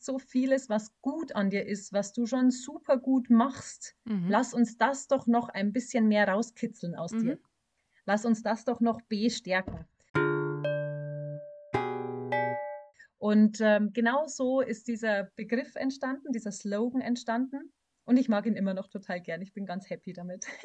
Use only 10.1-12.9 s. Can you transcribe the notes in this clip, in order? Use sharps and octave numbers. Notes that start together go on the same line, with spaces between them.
D3 F4 G#4 F6
D5
B2 G4 G#4
D5 G#5 B6